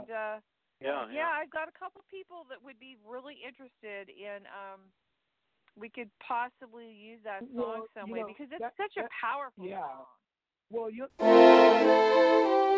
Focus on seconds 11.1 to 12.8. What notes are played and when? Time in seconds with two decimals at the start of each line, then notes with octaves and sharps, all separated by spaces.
11.22 A3 C4 F4 A#4 E5
11.85 E4 A4 C5
12.48 G4